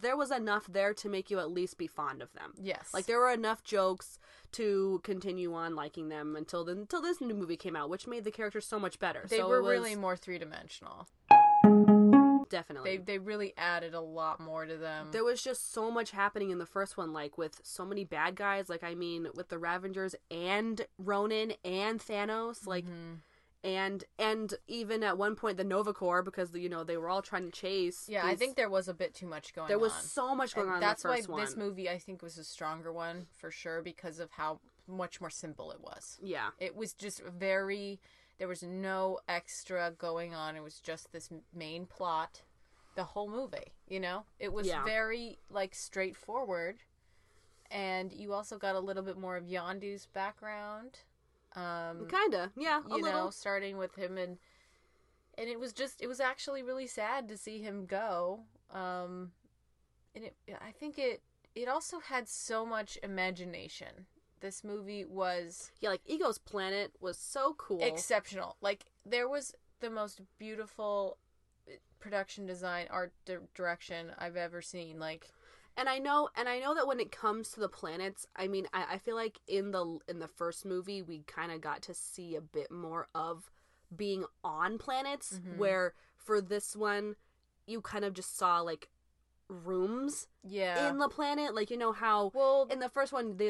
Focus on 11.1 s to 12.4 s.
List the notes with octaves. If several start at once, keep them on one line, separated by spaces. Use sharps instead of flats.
G#5
G#3
G#3
C#4